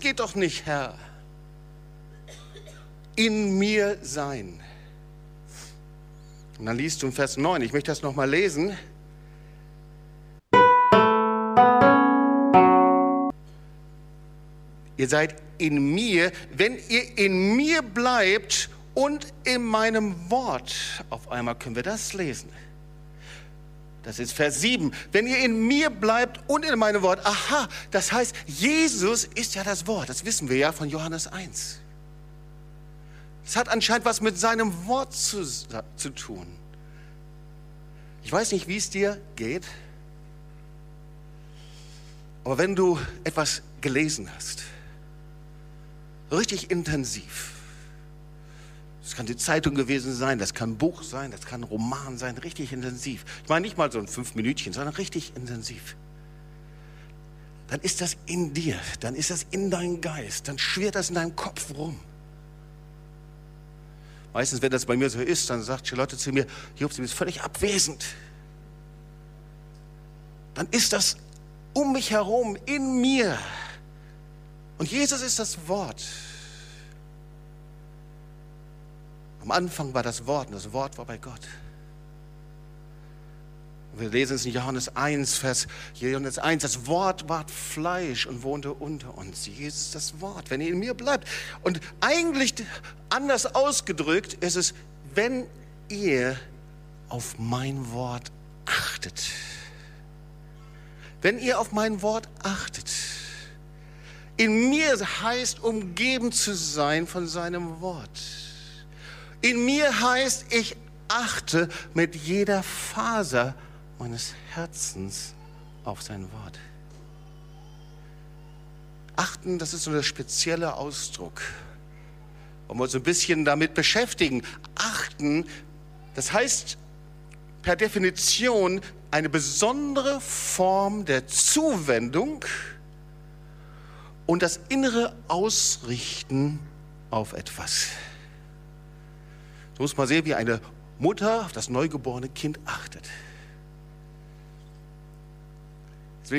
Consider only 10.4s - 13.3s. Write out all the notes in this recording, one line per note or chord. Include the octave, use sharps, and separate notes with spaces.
B4
A3
B3
C#4
F#3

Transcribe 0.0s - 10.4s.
geht doch nicht, Herr. In mir sein. Und dann liest du in Vers 9, ich möchte das nochmal lesen.